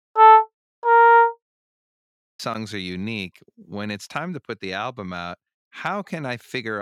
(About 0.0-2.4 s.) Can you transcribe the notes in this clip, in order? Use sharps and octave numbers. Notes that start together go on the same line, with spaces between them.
A4
A#4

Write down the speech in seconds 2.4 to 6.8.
songs are unique. When it's time to put the album out, how can I figure